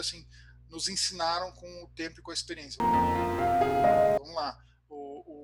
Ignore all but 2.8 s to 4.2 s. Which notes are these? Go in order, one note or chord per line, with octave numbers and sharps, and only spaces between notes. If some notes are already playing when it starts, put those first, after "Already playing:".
Already playing: F2 F3 A#3 A#5
F2
F4
C3 F5
G#4 F5
G#3 D#5